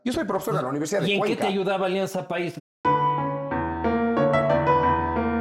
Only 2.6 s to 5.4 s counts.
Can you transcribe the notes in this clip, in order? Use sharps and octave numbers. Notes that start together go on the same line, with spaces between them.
D3 B4
C#4
E2
A#3
D3 C#5
E5
E2 D5
B4
E2
A#3